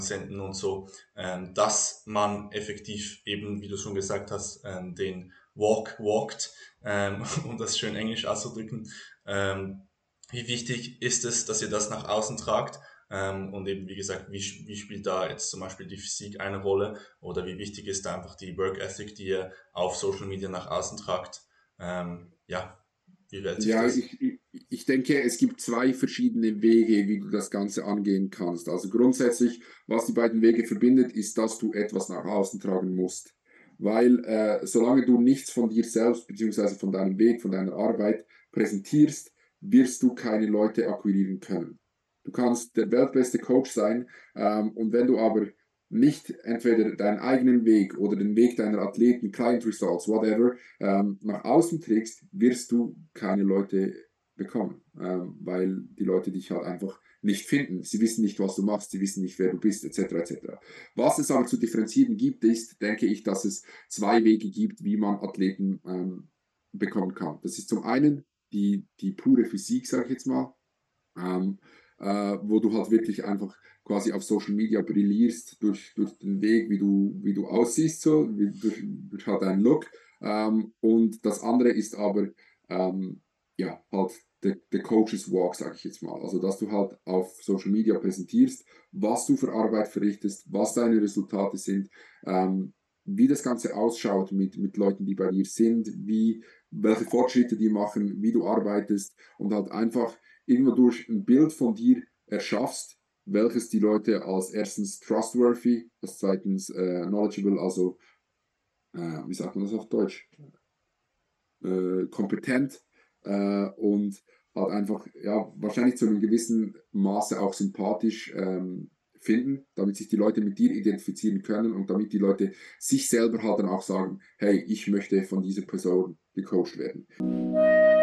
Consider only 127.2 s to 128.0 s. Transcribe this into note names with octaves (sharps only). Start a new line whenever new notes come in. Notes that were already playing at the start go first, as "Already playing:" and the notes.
Already playing: F#3 B3 D#4
D#5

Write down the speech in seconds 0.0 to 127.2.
senden und so, ähm, dass man effektiv eben, wie du schon gesagt hast, ähm, den Walk walked, ähm, um das schön englisch auszudrücken. Ähm, wie wichtig ist es, dass ihr das nach außen tragt? Ähm, und eben, wie gesagt, wie, wie spielt da jetzt zum Beispiel die Physik eine Rolle oder wie wichtig ist da einfach die Work Ethic, die ihr auf Social Media nach außen tragt? Ähm, ja, wie wird sich ja, das? Ich, ich denke, es gibt zwei verschiedene Wege, wie du das Ganze angehen kannst. Also grundsätzlich, was die beiden Wege verbindet, ist, dass du etwas nach außen tragen musst. weil äh, solange du nichts von dir selbst beziehungsweise von deinem Weg, von deiner Arbeit präsentierst, wirst du keine Leute akquirieren können. Du kannst der weltbeste Coach sein ähm, und wenn du aber nicht entweder deinen eigenen Weg oder den Weg deiner Athleten, Client Results, whatever, ähm, nach außen trägst, wirst du keine Leute bekommen, ähm, weil die Leute dich halt einfach nicht finden. Sie wissen nicht, was du machst, sie wissen nicht, wer du bist, etc. etc. Was es aber zu differenzieren gibt, ist, denke ich, dass es zwei Wege gibt, wie man Athleten ähm, bekommen kann. Das ist zum einen die, die pure Physik, sage ich jetzt mal. Ähm, äh, wo du halt wirklich einfach quasi auf Social Media brillierst durch, durch den Weg, wie du, wie du aussiehst, so, wie, durch, durch halt deinen Look. Ähm, und das andere ist aber, ähm, ja, halt der, der Coaches Walk, sag ich jetzt mal. Also, dass du halt auf Social Media präsentierst, was du für Arbeit verrichtest, was deine Resultate sind, ähm, wie das Ganze ausschaut mit, mit Leuten, die bei dir sind, wie, welche Fortschritte die machen, wie du arbeitest und halt einfach irgendwo durch ein Bild von dir erschaffst, welches die Leute als erstens trustworthy, als zweitens äh, knowledgeable, also äh, wie sagt man das auf Deutsch? Äh, kompetent äh, und halt einfach ja wahrscheinlich zu einem gewissen Maße auch sympathisch ähm, finden, damit sich die Leute mit dir identifizieren können und damit die Leute sich selber halt dann auch sagen, hey, ich möchte von dieser Person gecoacht werden.